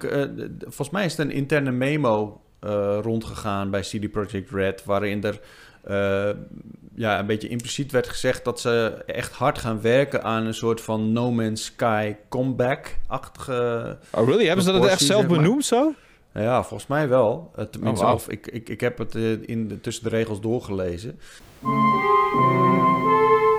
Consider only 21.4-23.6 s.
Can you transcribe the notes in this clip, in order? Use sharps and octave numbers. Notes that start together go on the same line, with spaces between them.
C#3 A3 C6
G4 G#4
C3 E3 F#3
A4